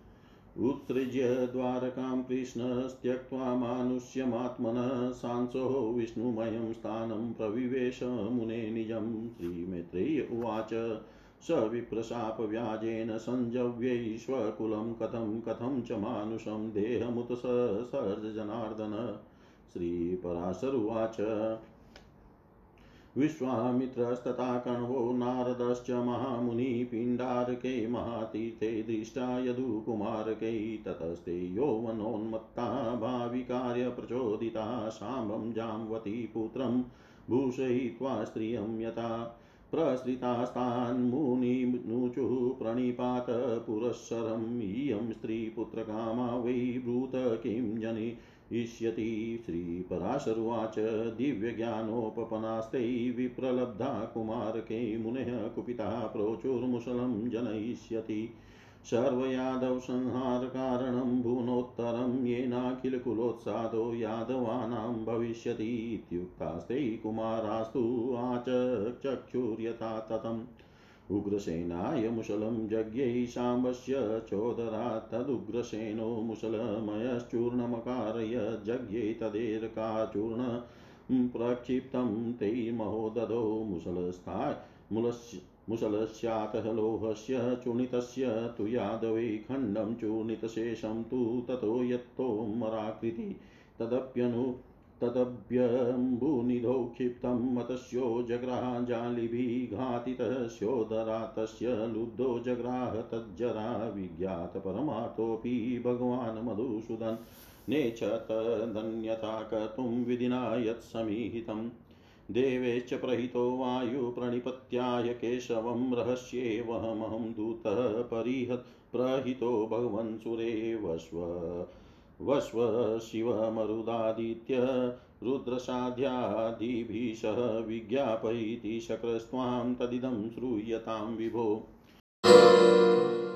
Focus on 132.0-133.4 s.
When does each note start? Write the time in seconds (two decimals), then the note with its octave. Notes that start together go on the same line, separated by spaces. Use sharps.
132.24 F#3 A#3 D4 F4 B4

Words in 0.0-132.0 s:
उत्सृज्य द्वारकां कृष्णस्त्यक्त्वा मानुष्यमात्मनः सांसो विष्णुमयं स्थानं प्रविवेश मुने निजं। श्रीमैत्रेय उवाच। स विप्रशापव्याजेन सञ्जव्यै स्वकुलं कथं कथं च मानुषं देहमुत सर्जनार्दन। श्रीपराशरुवाच विश्वामित्रस्तथा कण्वो नारदश्च महामुनि पिण्डारके महातीर्थे दृष्टा यदुकुमारकै ततस्ते यौवनोन्मत्ता भाविकार्यप्रचोदिता साम्बं जाम्वती पुत्रं भूषयित्वा स्त्रियं यथा प्रसृतास्तान्मुनिनुचुः प्रणिपात पुरःसरम् इयं स्त्रीपुत्रकामा वै ब्रूत किं जनि इष्यति? श्रीपराशरुवाच दिव्यज्ञानोपपनास्ते विप्रलब्धा कुमारके मुनेः कुपिता प्रोचुर्मुसलं जनयिष्यति। सर्वयादवसंहारकारणं भुवनोत्तरं येनाखिलकुलोत्सादो यादवानां भविष्यति इत्युक्तास्ते कुमारास्तु आचक्षुर्यथा ततम् उग्रसेनाय मुसलं जज्ञै साम्बस्य चोदरात् तदुग्रसेनो मुसलमयश्चूर्णमकारय जज्ञै तदेरकाचूर्ण प्रक्षिप्तं ते महोदधो मुसलस्थाय मुलस्य मुसलस्यातः लोहस्य चूर्णितस्य तु यादवे खण्डं चूर्णितशेषं तु ततो यत्तोमराकृति तदप्यनु तदभ्यम्बुनिधौ क्षिप्तं मतस्यो जग्राजालिभिः घातितस्योदरा तस्य लुब्धो जग्राह तज्जरा विज्ञातपरमार्थोऽपि भगवान् मधुसूदन् नेच्छतदन्यथा कर्तुं विधिना यत्समीहितम् देवेश्च प्रहितो वायुप्रणिपत्याय केशवं रहस्येवहमहं दूतः परिहत् प्रहितो भगवन् सुरेवस्व वस्व शिवमरुदादित्य रुद्रसाध्यादिभिः सह विज्ञापयति शक्रस्त्वां तदिदं श्रूयतां विभो।